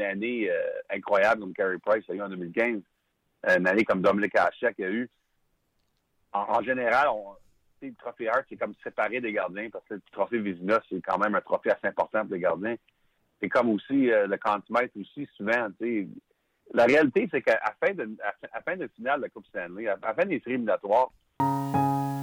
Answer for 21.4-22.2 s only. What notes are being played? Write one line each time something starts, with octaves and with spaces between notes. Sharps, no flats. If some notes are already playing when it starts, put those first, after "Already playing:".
Already playing: C#3 A#5
C#3 G#5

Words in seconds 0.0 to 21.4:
année euh, incroyable comme Carey Price a eu en 2015, une année comme Dominic Hachek a eu. En, général, on, le trophée Hart, c'est comme séparé des gardiens parce que le trophée Vizina, c'est quand même un trophée assez important pour les gardiens. C'est comme aussi euh, le cantimètre aussi, souvent, La réalité, c'est qu'à fin de, à, finale de la Coupe Stanley, à, la fin des séries éliminatoires,